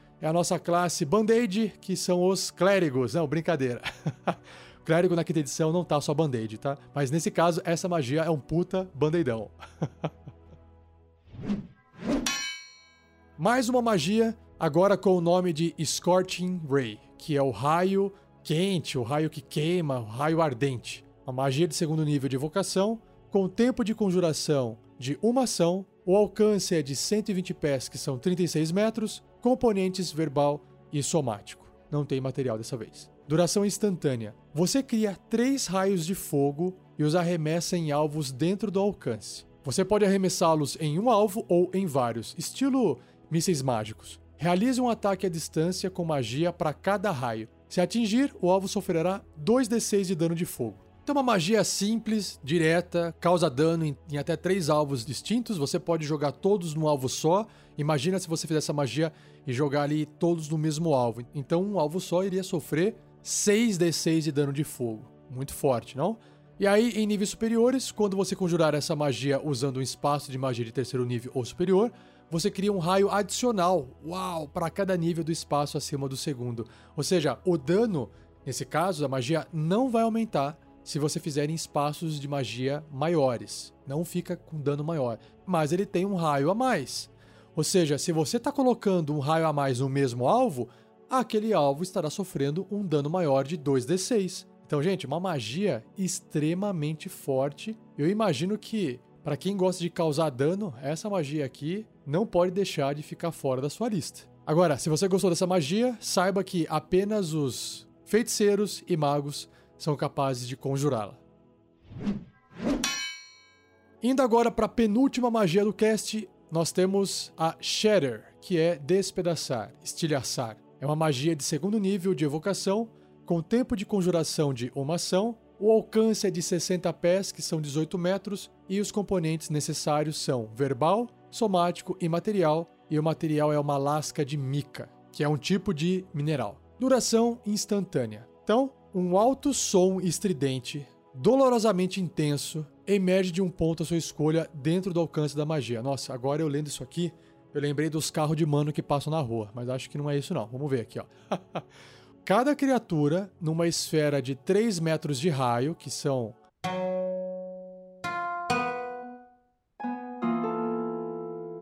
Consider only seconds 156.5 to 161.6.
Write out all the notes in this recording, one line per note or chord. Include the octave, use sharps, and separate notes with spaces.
F#3
F4
B3
B3 G#5
E3 A#3 F4 D#6
A4